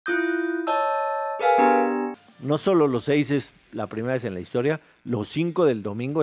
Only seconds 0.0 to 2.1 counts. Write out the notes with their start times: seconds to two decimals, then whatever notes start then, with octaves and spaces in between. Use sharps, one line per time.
0.06 E4 F4 D#6 G6
0.67 C#5 D#5 A5 E6
1.39 G#4 A#4 B4 F5 G#5
1.58 B3 D4 G4 A#5 C#7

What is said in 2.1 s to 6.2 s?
No solo los seis es la primera vez en la historia, los cinco del domingo